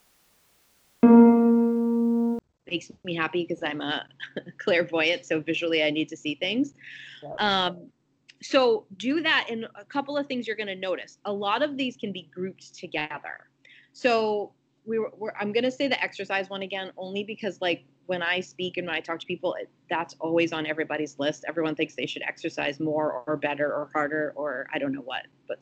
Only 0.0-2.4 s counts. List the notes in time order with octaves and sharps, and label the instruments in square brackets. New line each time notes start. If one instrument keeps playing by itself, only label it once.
[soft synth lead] A#3